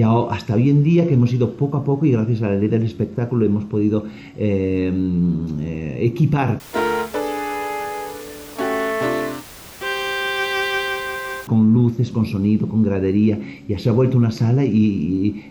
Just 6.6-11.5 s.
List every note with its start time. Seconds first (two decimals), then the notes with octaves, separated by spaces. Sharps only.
6.74 D2 A3 F4 A#4
7.14 D4 G#4 A4 B4
8.59 A3 C#4 F#4 G4
9.01 C3 D4 F4
9.83 G4 C5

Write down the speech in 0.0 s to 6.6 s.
hasta hoy en día que hemos ido poco a poco y gracias a la ley del espectáculo hemos podido equipar